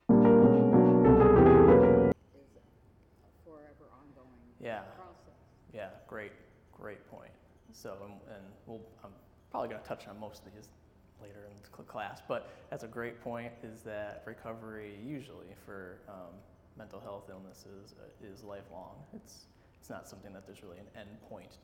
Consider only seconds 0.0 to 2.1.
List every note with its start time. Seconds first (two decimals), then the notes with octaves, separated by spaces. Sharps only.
0.09 A#2 G3 A#3 D4
0.25 A#4
0.41 B2 G#3 C#4
0.72 B2 F#3 A#3 D4
1.04 C2 B2 G3 A4
1.20 G#4
1.36 E2 C3 E3 G4
1.46 G#4
1.57 A4
1.67 B2 F#3 A#3 C#4 B4
1.83 A#4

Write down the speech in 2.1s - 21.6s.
is a forever ongoing Yeah. process. Yeah, great, great point. So, and, and we'll, I'm probably going to touch on most of these later in the class, but that's a great point. Is that recovery usually for um, mental health illnesses uh, is lifelong. It's, it's not something that there's really an end point